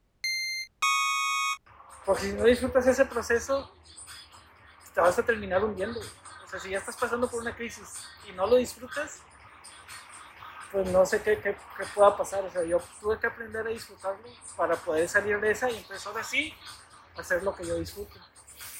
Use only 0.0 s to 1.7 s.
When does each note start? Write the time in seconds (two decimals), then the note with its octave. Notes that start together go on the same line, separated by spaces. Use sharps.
0.24 C7
0.82 C#6 D#6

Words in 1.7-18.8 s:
Porque si no disfrutas ese proceso, te vas a terminar hundiendo. O sea, si ya estás pasando por una crisis y no lo disfrutas, pues no sé qué, qué, qué, pueda pasar. O sea, yo tuve que aprender a disfrutarlo para poder salir de esa y entonces ahora sí hacer lo que yo disfruto.